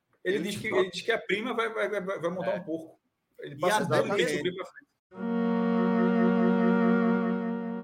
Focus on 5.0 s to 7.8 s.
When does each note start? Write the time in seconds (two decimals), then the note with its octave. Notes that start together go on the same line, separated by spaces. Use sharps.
5.15 F#3 A#3